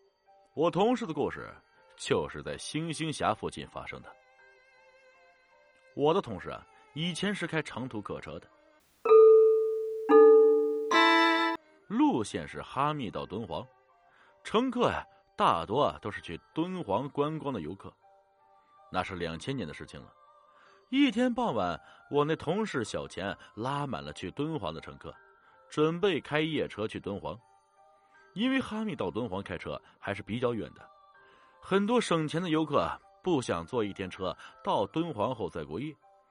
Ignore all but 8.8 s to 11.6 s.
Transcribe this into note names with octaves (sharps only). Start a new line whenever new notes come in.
A4 A#4
D4 D#4 A4
E4 A5 C6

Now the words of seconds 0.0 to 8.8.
我同事的故事就是在星星峡附近发生的。我的同事啊，以前是开长途客车的，